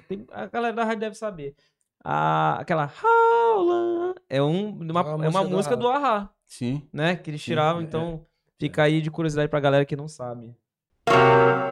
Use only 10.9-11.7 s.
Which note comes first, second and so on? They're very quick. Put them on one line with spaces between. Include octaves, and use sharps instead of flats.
A#3 F#3 C3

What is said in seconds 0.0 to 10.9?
tem- a galera da rádio deve saber. A, aquela Howland é, um, uma, É uma é uma música do Ahá, Sim, né? Que eles tiravam, é, então fica aí de curiosidade pra galera que não sabe.